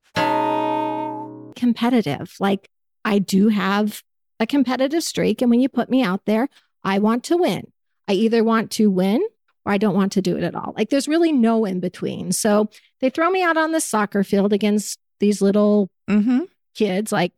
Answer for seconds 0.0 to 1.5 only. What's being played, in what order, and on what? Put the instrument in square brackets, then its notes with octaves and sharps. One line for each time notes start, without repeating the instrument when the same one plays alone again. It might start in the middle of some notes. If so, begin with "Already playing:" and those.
[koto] B2 G#3 C#4 [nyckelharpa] D#4 [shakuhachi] A5